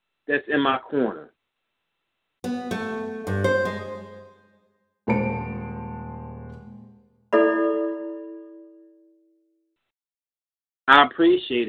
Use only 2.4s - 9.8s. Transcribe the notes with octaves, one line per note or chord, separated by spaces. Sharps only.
B3
A3
G2
C5
G#3
D#1 G#3 C5 A5 D7
E4 A4 D5 B5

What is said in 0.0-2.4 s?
that's in my corner.